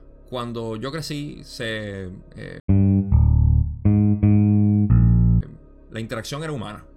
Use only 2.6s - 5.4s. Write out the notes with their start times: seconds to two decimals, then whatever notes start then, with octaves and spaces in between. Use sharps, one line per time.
2.69 G2
3.12 D1
3.85 G#2
4.23 G#2
4.90 A#1